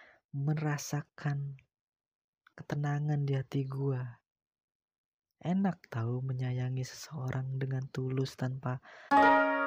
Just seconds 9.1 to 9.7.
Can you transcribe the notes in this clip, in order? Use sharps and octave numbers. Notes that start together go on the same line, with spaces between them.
C#4
D#5
A#4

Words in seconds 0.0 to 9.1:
merasakan ketenangan di hati gue Enak tahu menyayangi seseorang dengan tulus tanpa